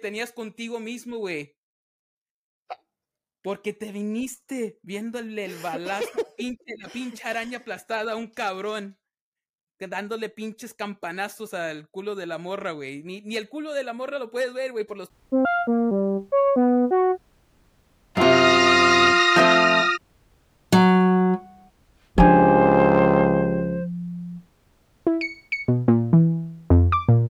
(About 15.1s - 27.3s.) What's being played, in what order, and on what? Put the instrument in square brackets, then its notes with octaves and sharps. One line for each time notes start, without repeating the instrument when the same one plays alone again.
[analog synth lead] C4
F5
A#3
G3
C#5
B3
F#4
[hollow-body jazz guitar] F#2 C3 [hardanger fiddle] F4 [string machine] D#6 F6 A#6
[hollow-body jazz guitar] F3 A3 C4
[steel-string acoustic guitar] F#3
[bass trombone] C#2 [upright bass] F3 D4 [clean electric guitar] G4 G#5 [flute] C5
[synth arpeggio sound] E4
C#7
C#7
B2
A#2
E3
F2
D6
A#2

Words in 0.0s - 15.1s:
tenías contigo mismo, güey. Porque te viniste viéndole el balazo, pinche, la pinche araña aplastada a un cabrón. Dándole pinches campanazos al culo de la morra, güey. Ni, ni el culo de la morra lo puedes ver, güey, por los